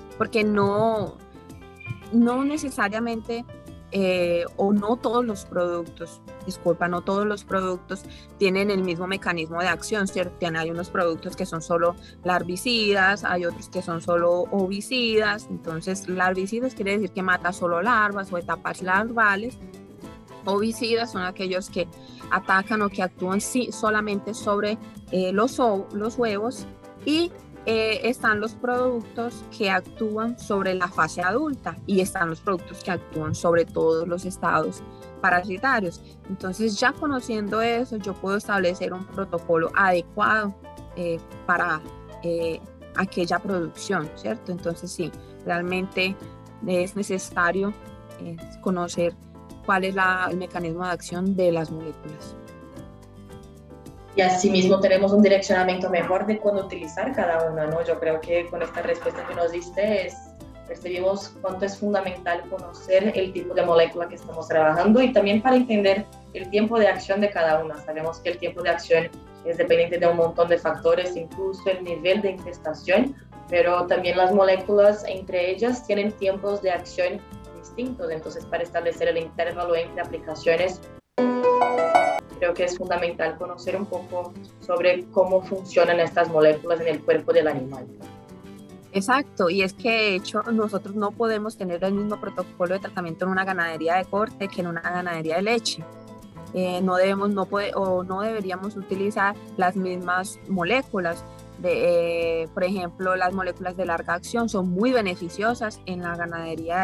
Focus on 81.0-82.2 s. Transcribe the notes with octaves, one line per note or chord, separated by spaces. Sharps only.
B3
B4
F#5
E5
F#5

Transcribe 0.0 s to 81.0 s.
porque no, no necesariamente eh, o no todos los productos, disculpa, no todos los productos tienen el mismo mecanismo de acción, ¿cierto? Hay unos productos que son solo larvicidas, hay otros que son solo ovicidas, entonces larvicidas quiere decir que mata solo larvas o etapas larvales, ovicidas son aquellos que atacan o que actúan sí, solamente sobre eh, los, los huevos y eh, están los productos que actúan sobre la fase adulta y están los productos que actúan sobre todos los estados parasitarios. Entonces ya conociendo eso, yo puedo establecer un protocolo adecuado eh, para eh, aquella producción, ¿cierto? Entonces sí, realmente es necesario conocer cuál es el mecanismo de acción de las moléculas y asimismo tenemos un direccionamiento mejor de cuándo utilizar cada una, ¿no? Yo creo que con esta respuesta que nos diste es, percibimos cuánto es fundamental conocer el tipo de molécula que estamos trabajando y también para entender el tiempo de acción de cada una. Sabemos que el tiempo de acción es dependiente de un montón de factores, incluso el nivel de infestación, pero también las moléculas entre ellas tienen tiempos de acción Entonces, para establecer el intervalo entre aplicaciones,